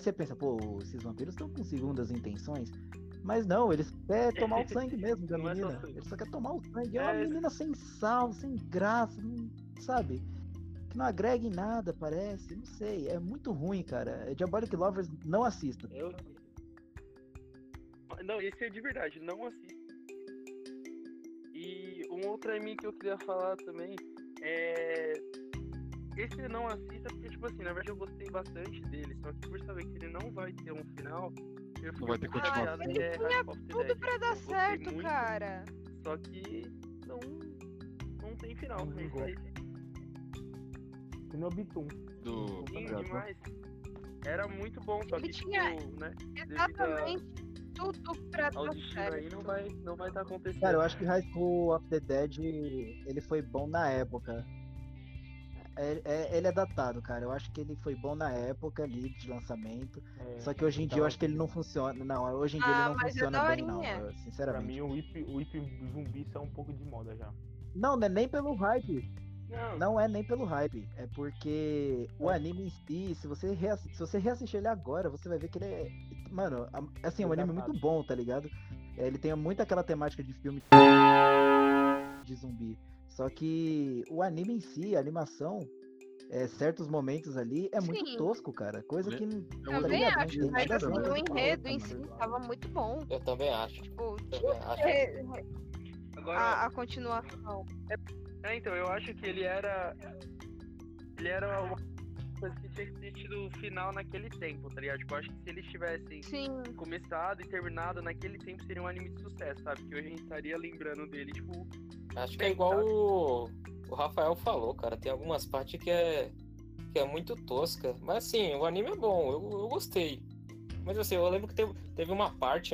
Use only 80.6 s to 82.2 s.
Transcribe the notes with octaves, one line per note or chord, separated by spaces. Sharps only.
C#3 A5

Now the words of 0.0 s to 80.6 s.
você pensa, pô, esses vampiros estão com segundas intenções, mas não, eles querem tomar o sangue mesmo da é menina, eles só querem tomar o sangue, é uma É, menina sem sal, sem graça, sabe? Que não agrega em nada, parece, não sei, é muito ruim, cara. Diabolic Lovers, não assista. Eu. Não, esse é de verdade, não assisto. E um outro anime que eu queria falar também é. Esse não assista porque, tipo assim, na verdade eu gostei bastante dele, só que por saber que ele não vai ter um final, eu Não vai ter fiquei continuação. é Ele of the Tudo pra dar certo, muito, cara. Só que não, não tem final. Não É aí. Shinobitum. Do. Sim, demais. Era muito bom, só Ele que, tinha- tipo, né, Exatamente tudo pra dar destino aí certo. não vai não vai estar acontecendo. Cara, eu acho que High School of the Dead ele foi bom na época. É- é- ele é datado, cara. Eu acho que ele foi bom na época ali de lançamento. É, Só que hoje em dia eu acho que ele não funciona. Não, hoje em dia Ah, ele não mas é funciona bem, não. eu- Pra Sinceramente. mim, o Whip, o Whip zumbi saiu um pouco de moda já. Não, não é nem pelo hype. Não, Não é nem pelo hype. É porque o anime em si, se você, reassi- se você reassistir ele agora, você vai ver que ele é. Mano, assim, é um anime muito bom, tá ligado? É, Ele tem muito aquela temática de filme